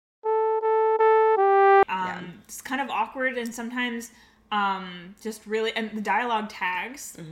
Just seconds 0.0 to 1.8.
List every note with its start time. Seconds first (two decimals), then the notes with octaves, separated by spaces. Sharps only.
0.25 A4
0.61 A4
0.99 A4
1.37 G4